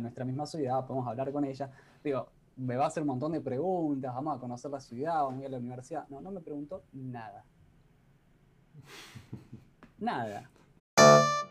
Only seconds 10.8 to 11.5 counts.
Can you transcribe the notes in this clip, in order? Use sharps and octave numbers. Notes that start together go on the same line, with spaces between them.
D2 D5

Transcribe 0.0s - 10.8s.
nuestra misma ciudad, podemos hablar con ella. Digo, me va a hacer un montón de preguntas, vamos a conocer la ciudad, vamos a ir a la universidad. No, no me preguntó nada. nada.